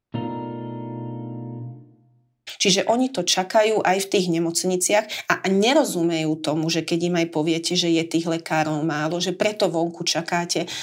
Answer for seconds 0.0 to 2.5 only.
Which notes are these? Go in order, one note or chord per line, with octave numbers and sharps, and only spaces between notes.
B2 A3 D4 D#4 F4 A#4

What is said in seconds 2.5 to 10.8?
Čiže oni to čakajú aj v tých nemocniciach a nerozumejú tomu, že keď im aj poviete, že je tých lekárov málo, že preto vonku čakáte,